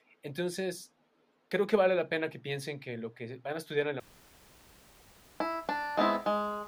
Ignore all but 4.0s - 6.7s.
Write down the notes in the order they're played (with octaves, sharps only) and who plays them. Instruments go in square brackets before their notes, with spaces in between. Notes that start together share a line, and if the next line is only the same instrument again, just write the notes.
[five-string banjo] E4
D4
G#3 B3 C4 E4
G#3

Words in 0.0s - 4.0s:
Entonces, creo que vale la pena que piensen que lo que van a estudiar en la